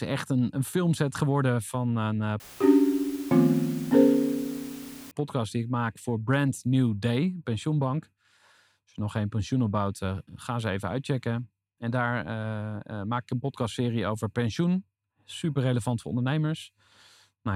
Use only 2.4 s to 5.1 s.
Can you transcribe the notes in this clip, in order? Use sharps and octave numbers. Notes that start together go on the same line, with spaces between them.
C#4 D4 F#4 G4
D#3 F3 A3 B3 C4 F4
B3 C#4 G#4 A#4 C5